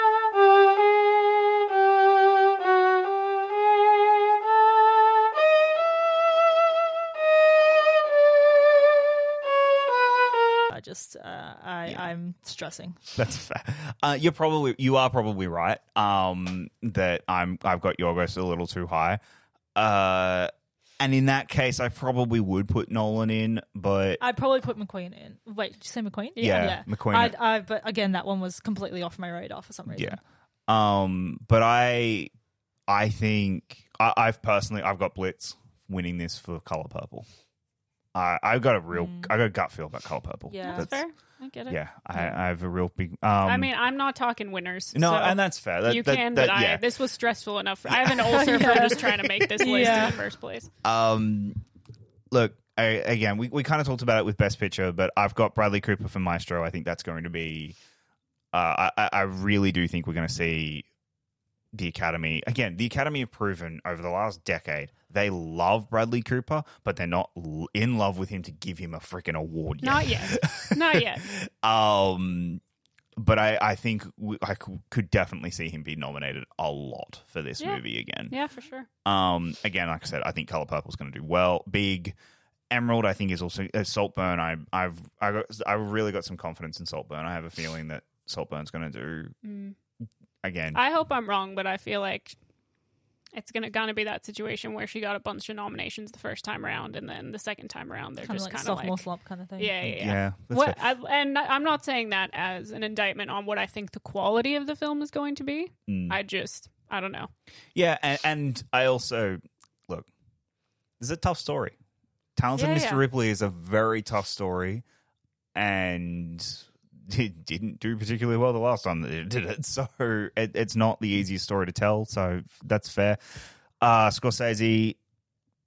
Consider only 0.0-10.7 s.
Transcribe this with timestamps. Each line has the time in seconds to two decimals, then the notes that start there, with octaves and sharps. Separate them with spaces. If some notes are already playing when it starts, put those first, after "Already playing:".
Already playing: A4
0.34 G4
0.79 G#4
1.71 G4
2.61 F#4
3.07 G4
3.53 G#4
4.44 A4
5.35 D#5
5.81 E5
7.18 D#5
8.08 D5
9.45 C#5
9.91 B4
10.36 A#4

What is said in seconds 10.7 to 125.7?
I just uh, I I'm stressing. That's fair. Uh, you're probably you are probably right. Um, that I'm I've got Yorgos a little too high. Uh, and in that case, I probably would put Nolan in, but I'd probably put McQueen in. Wait, did you say McQueen? Yeah, yeah, McQueen. I'd, I, but again, that one was completely off my radar for some reason. yeah. Um, but I I think I, I've personally I've got Blitz winning this for Color Purple. I I've got a real I got a gut feel about Color Purple. Mm. Yeah. that's fair. I get it. Yeah, I, I have a real big. Um, I mean, I'm not talking winners. no, so and that's fair. That, you that- can, that- but yeah. I, this was stressful enough. I have an ulcer for just trying to make this list Yeah. in the first place. Um, look, I, again, we, we kind of talked about it with Best Picture, but I've got Bradley Cooper for Maestro. I think that's going to be. Uh, I, I really do think we're going to see the Academy again. The Academy have proven over the last decade they love Bradley Cooper, but they're not l- in love with him to give him a freaking award yet. Not yet. not yet. Um, but I, I think we, I c- could definitely see him be nominated a lot for this Yeah. movie again. Yeah, for sure. Um, again, like I said, I think Color Purple is going to do well, big, Emerald, I think, is also uh, Saltburn. I, I've I got I really got some confidence in Saltburn. I have a feeling that Saltburn's going to do again. I hope I'm wrong, but I feel like it's gonna gonna be that situation where she got a bunch of nominations the first time around, and then the second time around they're Kind of just like kind of sophomore like, slump kind of thing. yeah, yeah, yeah. yeah, What. I, and I- I'm not saying that as an indictment on what I think the quality of the film is going to be. Mm. I just I don't know. Yeah, and, and I also look. This is a tough story. Talented Yeah, Mr. yeah. Ripley is a very tough story, and it didn't do particularly well the last time that it did it. So it, it's not the easiest story to tell. So that's fair. Uh, Scorsese.